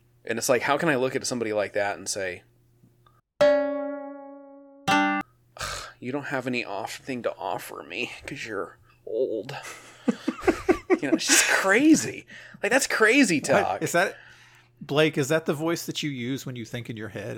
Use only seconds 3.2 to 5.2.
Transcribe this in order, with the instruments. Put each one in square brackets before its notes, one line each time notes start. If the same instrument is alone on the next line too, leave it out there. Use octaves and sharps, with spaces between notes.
[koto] C#4 [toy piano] D5
[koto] G3 D4